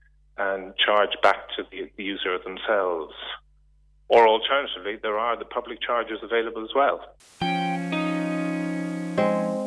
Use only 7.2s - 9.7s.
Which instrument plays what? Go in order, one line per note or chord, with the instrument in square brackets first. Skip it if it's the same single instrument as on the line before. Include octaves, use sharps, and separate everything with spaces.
[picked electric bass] F3 [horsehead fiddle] C#4 [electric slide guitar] G5
[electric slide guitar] D#4 D#5
[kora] G#3 C4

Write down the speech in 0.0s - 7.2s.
and charge back to the, the user themselves. Or alternatively, there are the public chargers available as well.